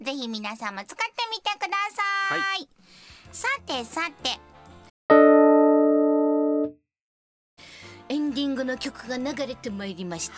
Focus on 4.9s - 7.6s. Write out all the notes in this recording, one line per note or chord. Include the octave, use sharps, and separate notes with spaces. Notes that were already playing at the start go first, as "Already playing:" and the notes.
D4 A4 D#5